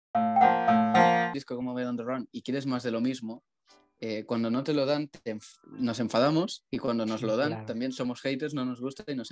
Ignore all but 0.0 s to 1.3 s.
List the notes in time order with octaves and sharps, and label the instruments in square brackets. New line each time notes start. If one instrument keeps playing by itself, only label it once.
[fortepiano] A2 [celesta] F5
[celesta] G5
[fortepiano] F3 A#3 [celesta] F#5
[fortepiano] A2 [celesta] F5
[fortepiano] F3 A#3 [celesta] F#5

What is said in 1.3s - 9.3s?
disco como Ben on the Run y quieres más de lo mismo, eh, cuando no te lo dan, te enf- nos enfadamos y cuando nos lo dan, Claro. también somos haters, no nos gusta y nos